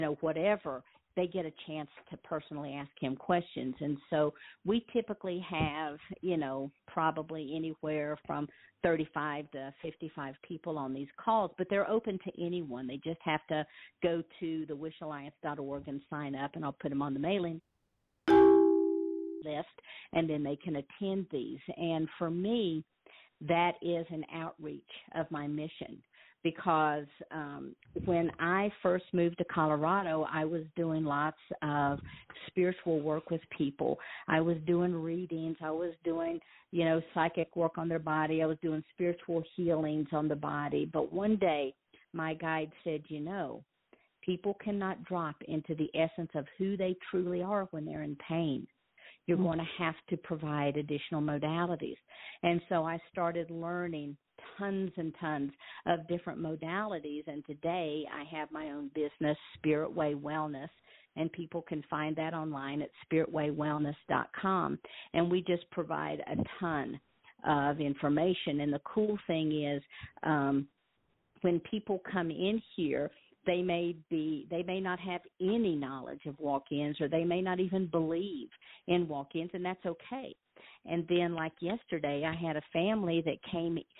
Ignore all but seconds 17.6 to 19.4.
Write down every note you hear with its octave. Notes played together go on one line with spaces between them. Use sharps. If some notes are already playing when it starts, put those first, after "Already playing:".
E4 G4 G#5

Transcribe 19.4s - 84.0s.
list, and then they can attend these. And for me, that is an outreach of my mission because um, when I first moved to Colorado, I was doing lots of spiritual work with people. I was doing readings. I was doing, you know, psychic work on their body. I was doing spiritual healings on the body. But one day, my guide said, you know, people cannot drop into the essence of who they truly are when they're in pain you're mm-hmm. going to have to provide additional modalities. And so I started learning tons and tons of different modalities. And today I have my own business, Spirit Way Wellness, and people can find that online at spiritwaywellness.com. And we just provide a ton of information. And the cool thing is um, when people come in here, they may be they may not have any knowledge of walk-ins or they may not even believe in walk-ins and that's okay and then like yesterday, I had a family that came,